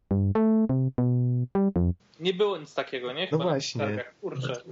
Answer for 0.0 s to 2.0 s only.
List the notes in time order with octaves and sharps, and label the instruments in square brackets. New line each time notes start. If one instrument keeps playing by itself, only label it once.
[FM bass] G2
A3
C3
B2
G3
F2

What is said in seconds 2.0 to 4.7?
Nie było nic takiego, nie? Chyba no właśnie. Kurczę.